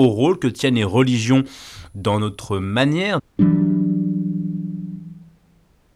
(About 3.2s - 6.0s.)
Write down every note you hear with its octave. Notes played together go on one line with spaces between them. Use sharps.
E3 F#3 G3 D4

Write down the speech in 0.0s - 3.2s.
au rôle que tiennent les religions dans notre manière